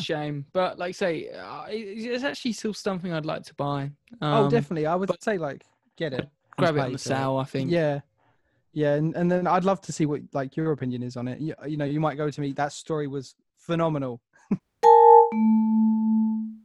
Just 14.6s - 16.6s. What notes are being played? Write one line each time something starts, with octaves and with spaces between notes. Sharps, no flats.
A#4 G#5 A5
A3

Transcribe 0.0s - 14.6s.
a shame, but like say, uh, it's actually still something I'd like to buy. oh, Um, definitely. I would but- say like get it, Grab it on the sale, I think. Yeah. Yeah, and, and then I'd love to see what like your opinion is on it. You, you know, you might go to me. That story was phenomenal.